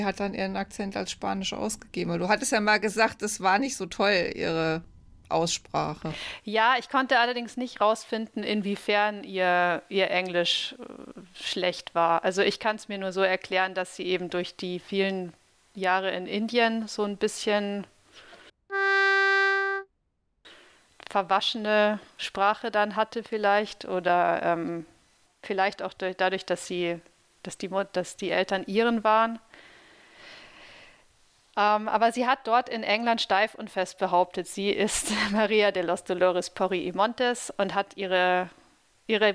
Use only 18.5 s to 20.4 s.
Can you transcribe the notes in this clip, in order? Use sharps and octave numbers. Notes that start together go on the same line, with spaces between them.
G4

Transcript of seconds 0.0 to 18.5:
hat dann ihren Akzent als Spanisch ausgegeben. Du hattest ja mal gesagt, es war nicht so toll, ihre Aussprache. Ja, ich konnte allerdings nicht rausfinden, inwiefern ihr, ihr Englisch äh, schlecht war. Also ich kann es mir nur so erklären, dass sie eben durch die vielen Jahre in Indien so ein bisschen